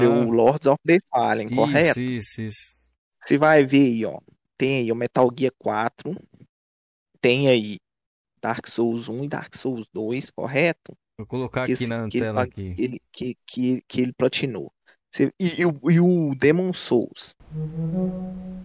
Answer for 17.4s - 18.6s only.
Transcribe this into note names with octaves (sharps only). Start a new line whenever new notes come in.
D#3
E3
F#3